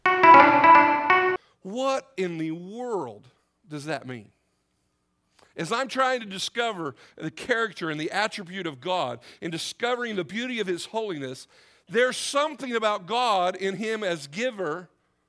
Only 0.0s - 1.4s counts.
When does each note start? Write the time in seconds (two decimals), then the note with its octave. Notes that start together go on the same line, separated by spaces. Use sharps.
0.06 F#4
0.23 E4
0.34 C#4
0.40 D4
0.64 E4
0.75 D4
1.10 F#4